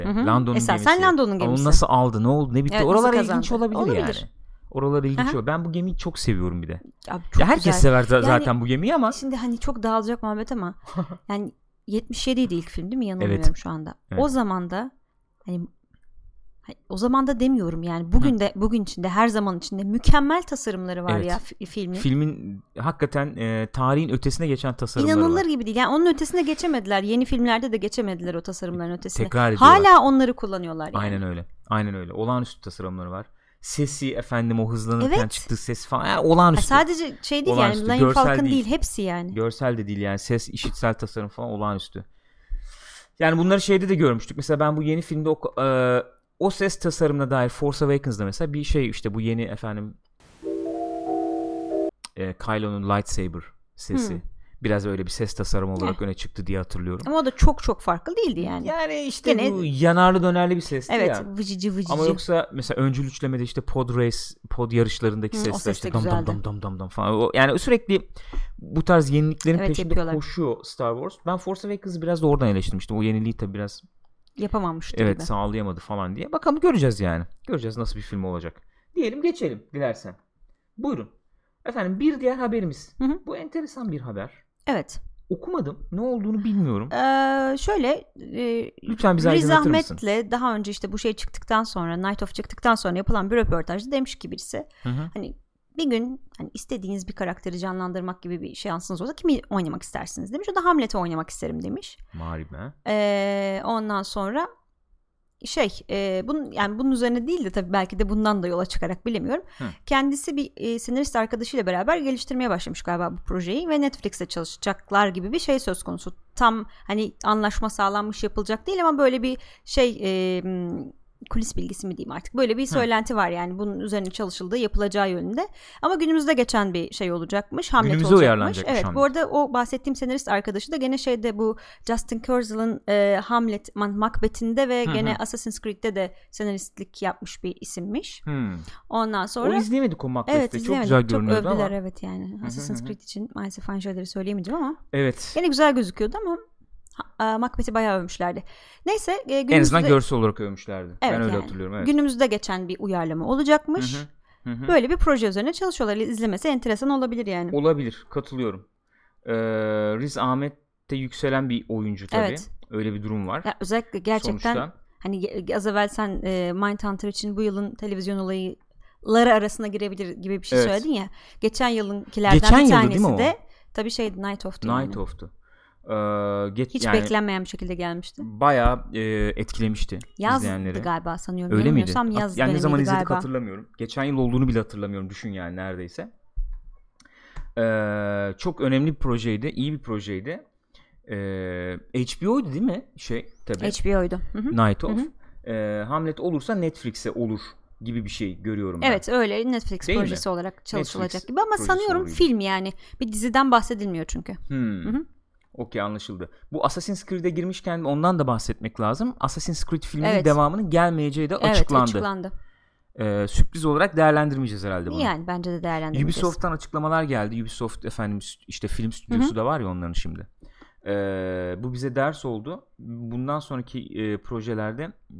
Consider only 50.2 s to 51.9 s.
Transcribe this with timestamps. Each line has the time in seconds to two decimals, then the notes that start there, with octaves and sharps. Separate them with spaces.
50.42 E4 G4 A#4 D5
50.65 E5
50.74 F5
50.94 F5
51.06 E4 G4 A#4 D5 F#5
51.22 E5
51.39 E5
51.54 E5
51.70 E4 G4 A#4 D5 D#5